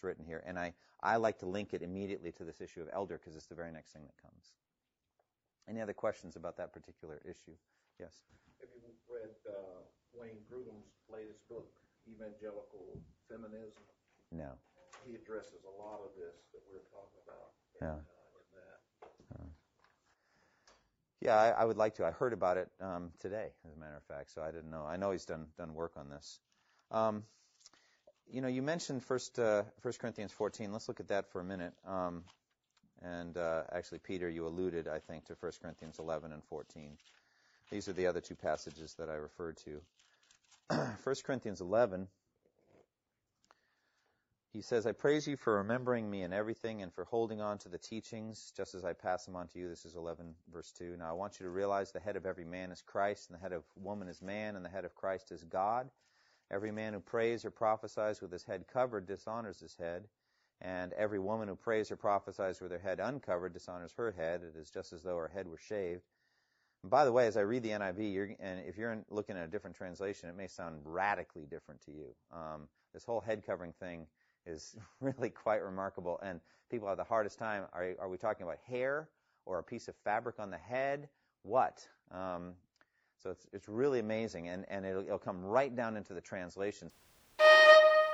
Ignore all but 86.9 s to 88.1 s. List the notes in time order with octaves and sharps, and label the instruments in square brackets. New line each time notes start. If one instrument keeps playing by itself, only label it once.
[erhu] D#5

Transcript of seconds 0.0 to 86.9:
written here, and I I like to link it immediately to this issue of elder because it's the very next thing that comes. Any other questions about that particular issue? Yes. Have you read uh, Wayne Grudem's latest book? evangelical feminism. No. He addresses a lot of this that we're talking about. Yeah. uh, in that. Yeah, I, I would like to. I heard about it um, today, as a matter of fact, so I didn't know. I know he's done done work on this. Um, you know, you mentioned first uh, First Corinthians 14. Let's look at that for a minute. Um, and uh, actually, Peter, you alluded, I think, to 1 Corinthians 11 and 14. These are the other two passages that I referred to. 1 Corinthians 11, he says, I praise you for remembering me in everything and for holding on to the teachings just as I pass them on to you. This is 11, verse 2. Now I want you to realize the head of every man is Christ, and the head of woman is man, and the head of Christ is God. Every man who prays or prophesies with his head covered dishonors his head, and every woman who prays or prophesies with her head uncovered dishonors her head. It is just as though her head were shaved. And by the way, as I read the NIV, and if you're looking at a different translation, it may sound radically different to you. Um, this whole head covering thing is really quite remarkable, and people have the hardest time. Are, are we talking about hair or a piece of fabric on the head? What? Um, so it's, it's really amazing, and, and it'll, it'll come right down into the translation,